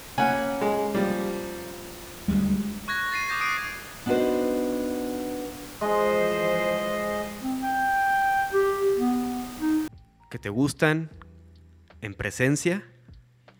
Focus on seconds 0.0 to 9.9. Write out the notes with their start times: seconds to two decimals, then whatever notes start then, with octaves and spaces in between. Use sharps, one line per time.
0.18 A#3 C#4 F#5 G#5 B5
0.61 G#3
0.95 F3 G3 A#3
2.28 D2 G3 G#3
2.88 C#6 F#6 G#6 A#6
3.12 A6 C7 D#7
3.29 D6 D#6 G6 A#6
3.41 D6 D#6 G#6 C7 D7 D#7
4.06 B3 D4 D#4 F#4 B4 C5
5.81 E3 F3 G#3 C5 D#5
7.43 C4
7.62 G5
8.53 G4
8.97 B3
9.60 D#4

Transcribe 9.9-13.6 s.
que te gustan, en presencia,